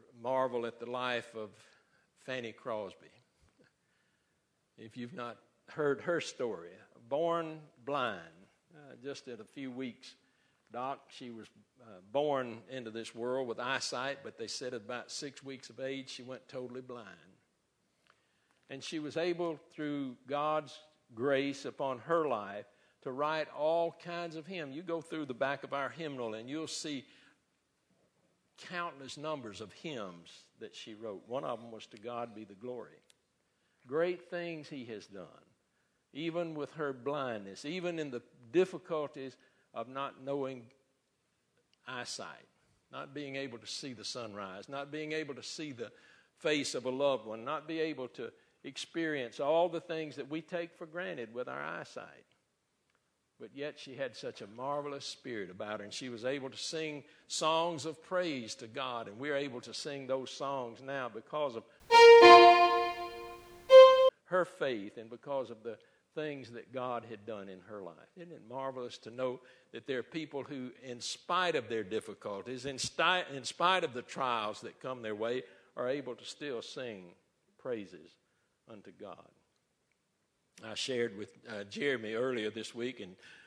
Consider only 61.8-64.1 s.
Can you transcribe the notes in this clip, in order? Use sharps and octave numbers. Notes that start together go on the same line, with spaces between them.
A#4
F4
C5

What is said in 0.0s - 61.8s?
marvel at the life of Fanny Crosby. If you've not heard her story, born blind, uh, just in a few weeks, Doc, she was uh, born into this world with eyesight, but they said at about six weeks of age, she went totally blind. And she was able, through God's grace upon her life, to write all kinds of hymns. You go through the back of our hymnal and you'll see countless numbers of hymns that she wrote. One of them was To God Be the Glory. Great things He has done, even with her blindness, even in the difficulties of not knowing eyesight, not being able to see the sunrise, not being able to see the face of a loved one, not be able to experience all the things that we take for granted with our eyesight but yet she had such a marvelous spirit about her, and she was able to sing songs of praise to God. And we're able to sing those songs now because of